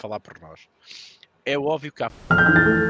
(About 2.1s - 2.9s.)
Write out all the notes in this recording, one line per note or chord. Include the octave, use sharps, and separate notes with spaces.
F2 F6
G6
E3 F6
A6
A3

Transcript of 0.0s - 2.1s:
falar por nós. É óbvio que há